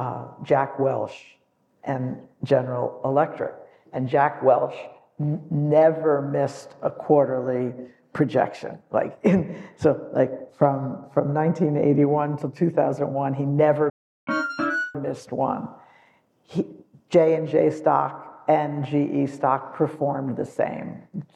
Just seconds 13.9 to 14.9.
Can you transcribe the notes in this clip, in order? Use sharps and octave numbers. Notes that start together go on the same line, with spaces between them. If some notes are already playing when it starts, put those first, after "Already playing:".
C#4 D#4 F6
F6
D4 E4
F#6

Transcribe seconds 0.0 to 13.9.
uh, Jack Welch and General Electric, and Jack Welch n- never missed a quarterly projection. Like in, so like from from 1981 to 2001, he never